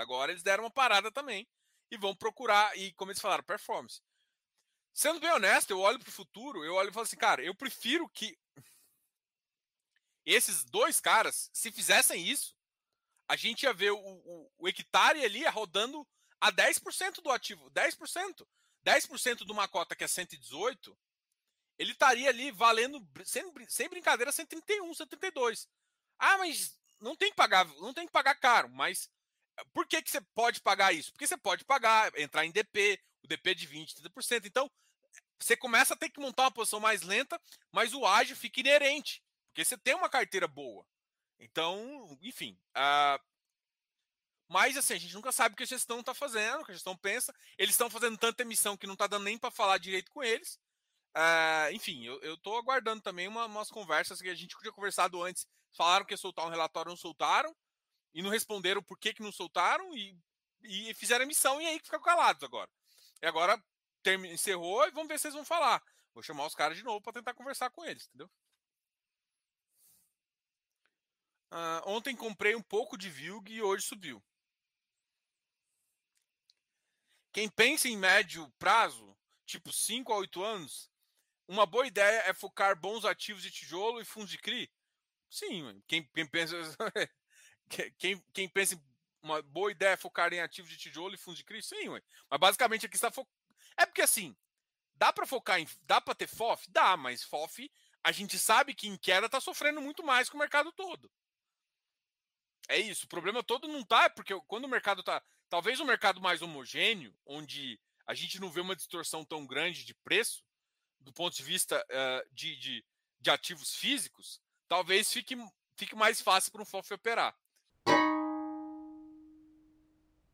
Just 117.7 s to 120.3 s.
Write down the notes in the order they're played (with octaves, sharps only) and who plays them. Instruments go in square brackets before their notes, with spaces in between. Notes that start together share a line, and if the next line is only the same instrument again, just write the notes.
[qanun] D#4 G#5 B5 C#6